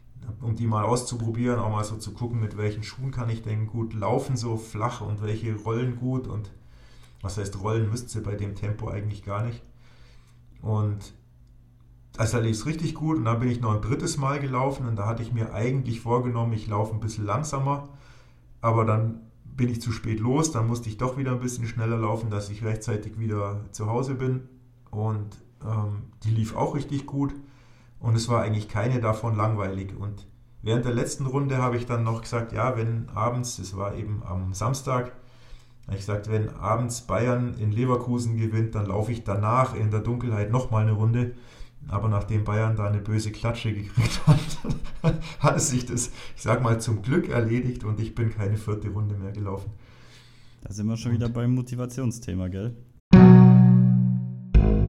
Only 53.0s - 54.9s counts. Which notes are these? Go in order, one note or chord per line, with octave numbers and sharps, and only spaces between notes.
B2 F#3
G#1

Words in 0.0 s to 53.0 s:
um die mal auszuprobieren, auch mal so zu gucken, mit welchen Schuhen kann ich denn gut laufen, so flach und welche rollen gut und was heißt rollen müsste bei dem Tempo eigentlich gar nicht. Und also da lief es richtig gut und dann bin ich noch ein drittes Mal gelaufen und da hatte ich mir eigentlich vorgenommen, ich laufe ein bisschen langsamer, aber dann bin ich zu spät los, dann musste ich doch wieder ein bisschen schneller laufen, dass ich rechtzeitig wieder zu Hause bin und ähm, die lief auch richtig gut und es war eigentlich keine davon langweilig. Und während der letzten Runde habe ich dann noch gesagt, ja, wenn abends, das war eben am Samstag, ich gesagt, wenn abends Bayern in Leverkusen gewinnt, dann laufe ich danach in der Dunkelheit nochmal eine Runde. Aber nachdem Bayern da eine böse Klatsche gekriegt hat, hat es sich das, ich sag mal, zum Glück erledigt und ich bin keine vierte Runde mehr gelaufen. Da sind wir schon und wieder beim Motivationsthema, gell?